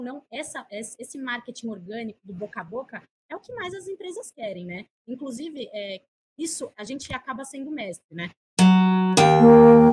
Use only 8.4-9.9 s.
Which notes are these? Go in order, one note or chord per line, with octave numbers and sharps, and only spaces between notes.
F#3
D#2 G5
A#3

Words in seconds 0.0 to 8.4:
não, essa, esse marketing orgânico do boca a boca é o que mais as empresas querem, né? Inclusive, é, isso a gente acaba sendo mestre, né?